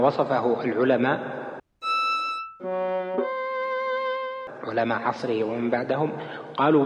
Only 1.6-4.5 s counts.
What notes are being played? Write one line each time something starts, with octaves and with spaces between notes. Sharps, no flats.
E6
F#3
C5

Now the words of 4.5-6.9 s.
علماء عصره ومن بعدهم قالوا